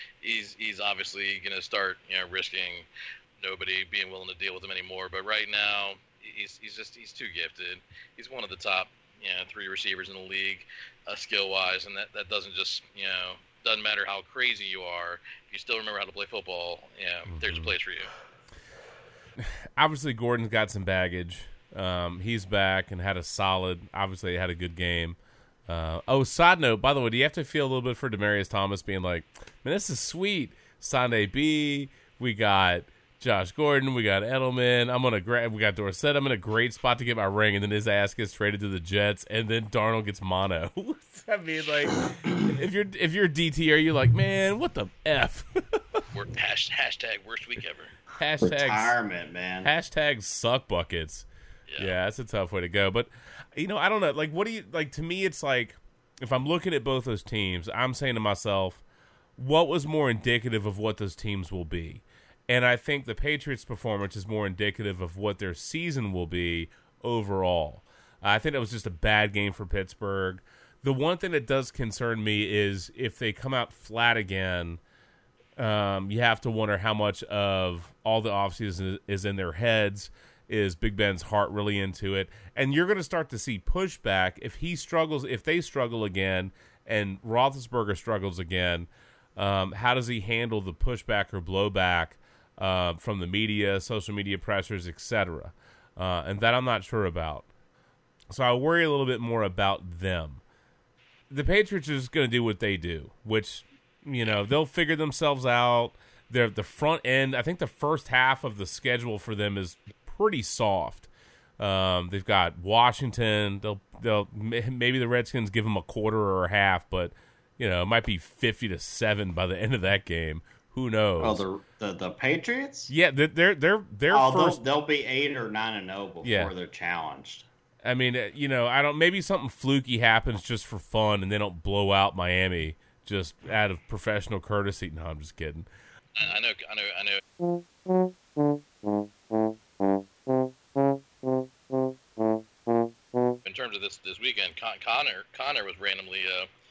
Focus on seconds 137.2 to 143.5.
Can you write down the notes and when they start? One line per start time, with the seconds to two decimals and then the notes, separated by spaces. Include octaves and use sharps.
137.40 F3
137.88 F#3
138.37 D3
138.84 G#2
139.32 A2
139.80 G2
140.28 C3
140.76 C#3
141.24 C3
141.72 C3
142.19 A2
142.67 A#2
143.14 B2